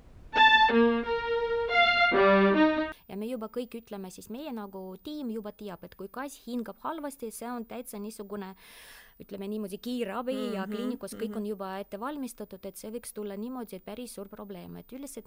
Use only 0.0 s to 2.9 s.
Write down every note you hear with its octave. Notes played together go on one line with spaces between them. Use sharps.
A5
A#3
A#4
F5
G3
D#4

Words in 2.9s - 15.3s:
ja me juba kõik ütleme, siis meie nagu tiim juba teab, et kui kass hingab halvasti, see on täitsa niisugune ütleme niimoodi kiirabi mm -hmm, ja kliinikus kõik mm -hmm. on juba ette valmistatud, et see võiks tulla niimoodi, et päris suur probleem, et üldiselt